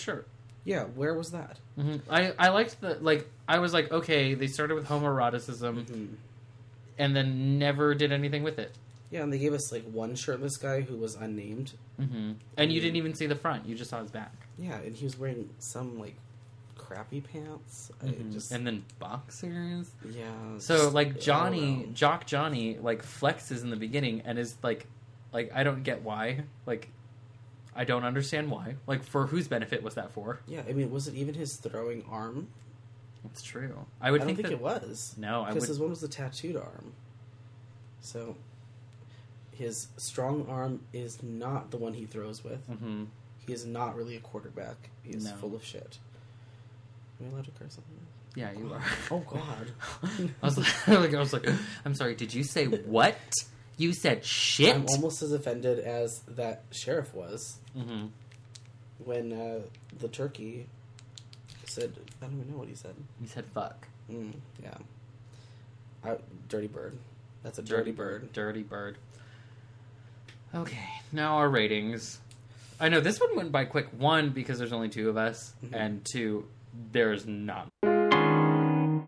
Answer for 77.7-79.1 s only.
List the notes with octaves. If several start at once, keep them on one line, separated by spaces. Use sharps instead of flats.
G#3 F4
D#3 B3 C#4 D4 C6